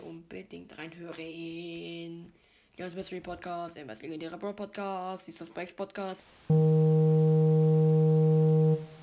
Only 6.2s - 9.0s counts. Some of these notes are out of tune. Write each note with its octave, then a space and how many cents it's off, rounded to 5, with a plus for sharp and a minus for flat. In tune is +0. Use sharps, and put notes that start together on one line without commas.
D#3 +15